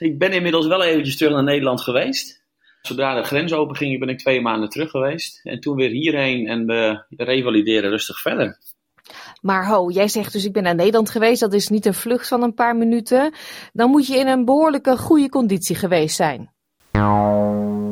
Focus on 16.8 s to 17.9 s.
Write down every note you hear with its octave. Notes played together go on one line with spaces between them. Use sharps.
G#2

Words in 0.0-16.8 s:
Ik ben inmiddels wel eventjes terug naar Nederland geweest. Zodra de grens open ging, ben ik twee maanden terug geweest. En toen weer hierheen en we revalideren rustig verder. Maar ho, jij zegt dus ik ben naar Nederland geweest. Dat is niet een vlucht van een paar minuten. Dan moet je in een behoorlijke goede conditie geweest zijn.